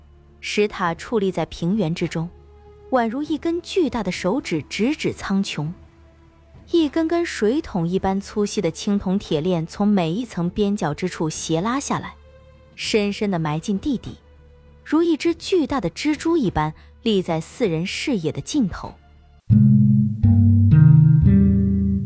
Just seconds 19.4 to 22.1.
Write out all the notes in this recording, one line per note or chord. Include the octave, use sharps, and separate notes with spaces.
A2 C3 G#3 A3
G2 A#3
C3 D#3
E2 A2 C#3 G3